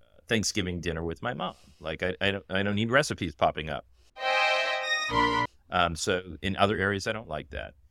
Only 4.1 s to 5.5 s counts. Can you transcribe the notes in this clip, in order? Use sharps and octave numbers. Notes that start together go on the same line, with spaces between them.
C5 D#5 E5 G5 G#5
D#6 A#6
A#1 D4 A#4 B5 C6